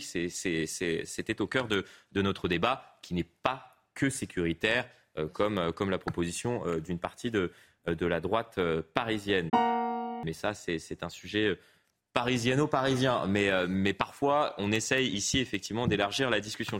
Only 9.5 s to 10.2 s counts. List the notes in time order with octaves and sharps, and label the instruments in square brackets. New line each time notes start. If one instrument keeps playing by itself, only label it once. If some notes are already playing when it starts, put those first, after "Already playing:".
[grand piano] A#3 F#5 A#5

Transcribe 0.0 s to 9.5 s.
C'était au cœur de, de, notre débat, qui n'est pas que sécuritaire, euh, comme, comme la proposition d'une partie de, de la droite euh, parisienne.